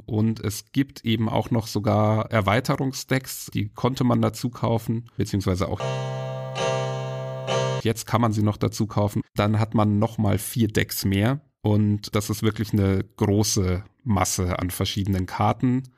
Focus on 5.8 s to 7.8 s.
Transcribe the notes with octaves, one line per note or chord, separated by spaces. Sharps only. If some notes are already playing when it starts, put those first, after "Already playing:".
Already playing: C3 G3 A#3 G4
C3 G3 A#3 G4
C3 G3 A#3 G4